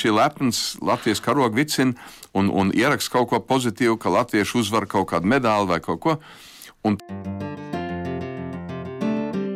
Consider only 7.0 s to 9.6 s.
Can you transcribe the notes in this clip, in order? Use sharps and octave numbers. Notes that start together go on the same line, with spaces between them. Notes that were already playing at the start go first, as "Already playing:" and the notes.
Already playing: F4
G2
G2
D3
D3
F2 C4 F4
F2
C3
C3
F2
F2
C3
C3
D2 A3 D4
D2
D3 G3 C4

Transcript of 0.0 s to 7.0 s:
ir lepns Latvijas karogu vicina un, un ieraksta kaut ko pozitīvu, ka latvieši uzvar kaut kādu medaļu vai kaut ko. Un